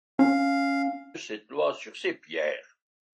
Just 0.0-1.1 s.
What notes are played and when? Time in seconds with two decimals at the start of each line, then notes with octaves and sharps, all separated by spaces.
0.19 C#4 F5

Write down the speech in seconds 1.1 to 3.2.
cette loi sur ces pierres.